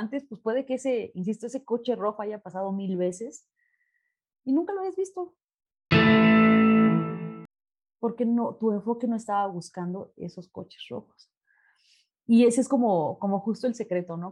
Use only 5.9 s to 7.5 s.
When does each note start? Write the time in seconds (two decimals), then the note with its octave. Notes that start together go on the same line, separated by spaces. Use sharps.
5.92 E3 A3